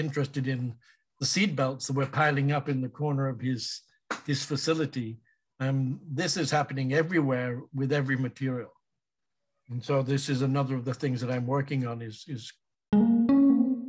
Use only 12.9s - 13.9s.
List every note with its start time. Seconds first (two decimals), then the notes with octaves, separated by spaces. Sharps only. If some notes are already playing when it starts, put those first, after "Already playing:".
12.93 G#3
13.00 A#3
13.29 C#4
13.50 A#3
13.58 C4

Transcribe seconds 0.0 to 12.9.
interested in the seat belts that were piling up in the corner of his, his facility, um, this is happening everywhere with every material. And so this is another of the things that I'm working on is, is